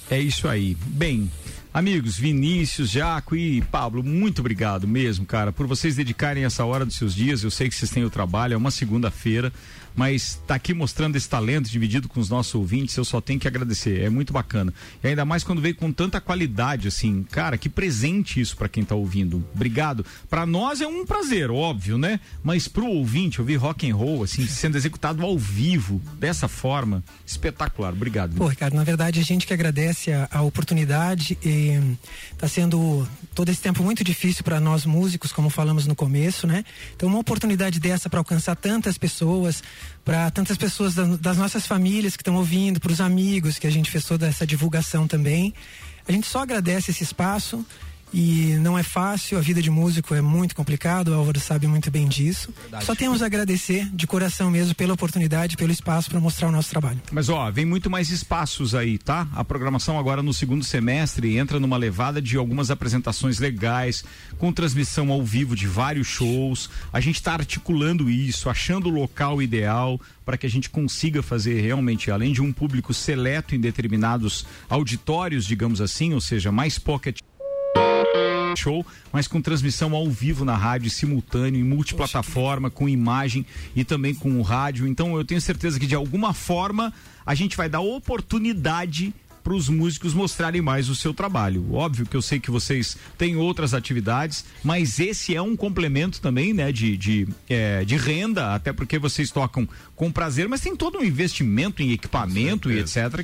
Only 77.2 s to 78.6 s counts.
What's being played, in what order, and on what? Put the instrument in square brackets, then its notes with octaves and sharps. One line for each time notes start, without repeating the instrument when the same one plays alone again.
[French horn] C#5
[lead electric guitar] G#3 F4 [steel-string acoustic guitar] A#4
[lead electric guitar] F3